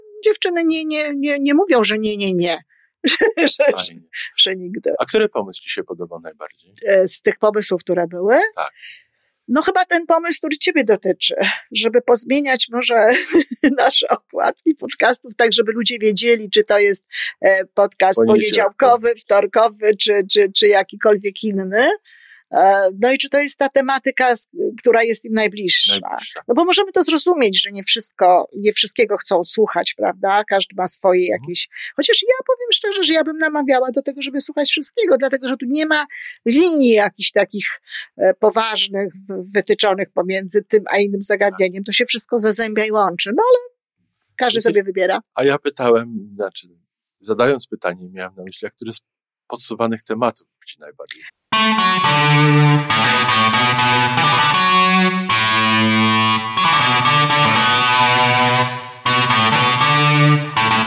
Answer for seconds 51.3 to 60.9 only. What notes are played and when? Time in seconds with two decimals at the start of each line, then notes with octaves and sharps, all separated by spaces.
51.53 A3
51.78 F#3
52.04 D3
52.90 A2
53.04 B2
53.28 A2
53.53 B2
53.78 B2
54.17 E3
54.24 D3
54.32 B2
54.38 D3
54.54 F#3
55.30 A2
56.57 F#3
56.65 E3
56.73 D3
56.80 B2
57.05 D3
57.30 D3
57.45 A2
57.56 B2
59.06 B2
59.30 A2
59.52 D3
59.56 B2
59.81 D3
60.57 A2
60.71 A2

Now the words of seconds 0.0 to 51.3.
dziewczyny nie, nie, nie, nie mówią, że nie, nie, nie. Że, że, że nigdy. A który pomysł Ci się podoba najbardziej? E, Z tych pomysłów, które były, Tak. no chyba ten pomysł, który Ciebie dotyczy, żeby pozmieniać może nasze okładki podcastów, tak żeby ludzie wiedzieli, czy to jest e, podcast Poniedziałkowy. poniedziałkowy, wtorkowy, czy, czy, czy jakikolwiek inny. E, No i czy to jest ta tematyka, która jest im najbliższa. Najbliższa. No bo możemy to zrozumieć, że nie wszystko, nie wszystkiego chcą słuchać, prawda? Każdy ma swoje Mhm. jakieś. Chociaż ja powiem szczerze, że ja bym namawiała do tego, żeby słuchać wszystkiego, dlatego że tu nie ma linii jakichś takich e, poważnych, wytyczonych pomiędzy tym a innym zagadnieniem. To się wszystko zazębia i łączy. No ale każdy sobie wybiera. A ja pytałem, znaczy, zadając pytanie, miałem na myśli, a który z podsuwanych tematów Ci najbardziej